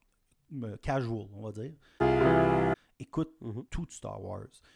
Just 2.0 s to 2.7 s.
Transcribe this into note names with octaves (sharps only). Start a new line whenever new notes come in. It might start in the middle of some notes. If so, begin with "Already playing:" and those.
Already playing: C2 F4 G#4
C3 E3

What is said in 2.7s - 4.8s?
écoute mhm. tout Star Wars.